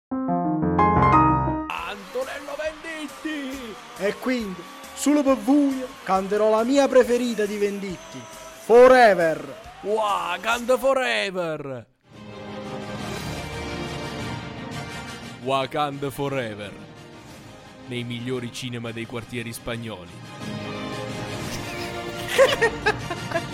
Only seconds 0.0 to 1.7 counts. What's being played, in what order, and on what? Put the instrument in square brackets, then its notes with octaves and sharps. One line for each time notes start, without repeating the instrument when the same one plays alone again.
[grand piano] C4
F3
D#3
F2
G#3 G#5 C6
C2
C6
D#3 A#5 D#6
C2
D#4